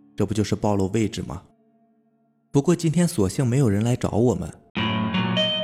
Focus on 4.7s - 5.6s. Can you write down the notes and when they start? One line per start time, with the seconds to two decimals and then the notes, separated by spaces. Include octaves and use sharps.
4.77 F#2 A2
5.14 A#2 F#3
5.37 D#5